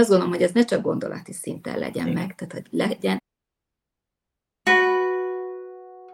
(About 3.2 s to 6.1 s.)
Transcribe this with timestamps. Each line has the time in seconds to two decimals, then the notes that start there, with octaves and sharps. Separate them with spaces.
4.67 F#4 B4